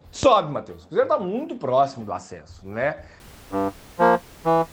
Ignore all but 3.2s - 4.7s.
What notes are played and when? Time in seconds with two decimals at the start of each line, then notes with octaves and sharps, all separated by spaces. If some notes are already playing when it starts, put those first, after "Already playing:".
3.52 G2
3.99 F3 A#3
4.45 E3